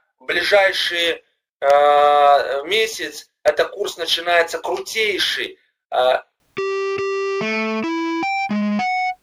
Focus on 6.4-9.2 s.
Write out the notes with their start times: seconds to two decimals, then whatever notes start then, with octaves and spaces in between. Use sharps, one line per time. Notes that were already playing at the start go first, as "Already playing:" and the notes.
6.58 G4
6.99 G4
7.41 A3
7.84 E4
8.23 G5
8.51 G#3
8.79 F#5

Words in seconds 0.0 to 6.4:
ближайший э, месяц это курс начинается крутейший а,